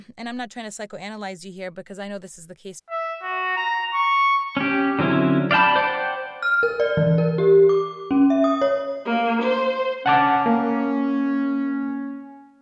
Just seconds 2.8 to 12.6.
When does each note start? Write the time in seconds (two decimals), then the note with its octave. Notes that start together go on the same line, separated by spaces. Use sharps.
2.90 E5
3.23 F#4
3.57 A#5
3.94 C#6
4.57 C#4 G4
4.99 D3 F#3 C4 C#4 E4
5.51 D5 F5 G5 A5 B5
5.76 C5 D5 F#5 G5
6.42 F6
6.63 A#4
6.80 D5
6.97 E3
7.18 A#4
7.38 G4
7.69 D6
8.11 C#4
8.30 E5
8.44 D#6
8.62 C#5
9.06 A#3
9.42 C5
10.06 C#4 F#5 A5 D6
10.46 A#3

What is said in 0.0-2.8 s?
and I'm not trying to psychoanalyze you here because I know this is the case